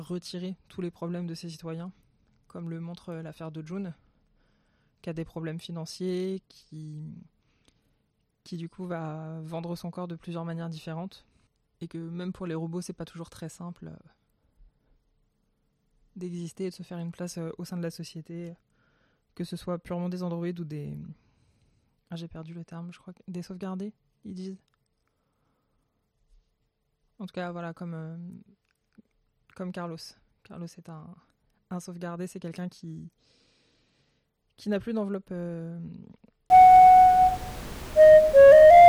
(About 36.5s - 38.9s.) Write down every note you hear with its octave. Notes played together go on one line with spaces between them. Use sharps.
F#5
D#5
C#5
D#5
F5